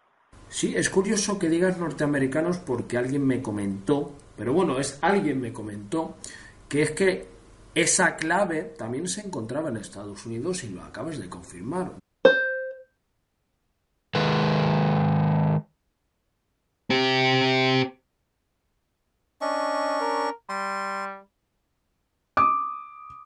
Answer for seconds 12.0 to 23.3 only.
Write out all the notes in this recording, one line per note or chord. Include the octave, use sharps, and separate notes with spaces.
C5
D#3 G#3 B4
C4 G4
C#4 D4 D#5 C#6
A#4
G3 C6
D6 D#6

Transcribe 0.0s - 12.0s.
Sí, es curioso que digas norteamericanos porque alguien me comentó pero bueno, es alguien me comentó que es que esa clave también se encontraba en Estados Unidos y lo acabas de confirmar.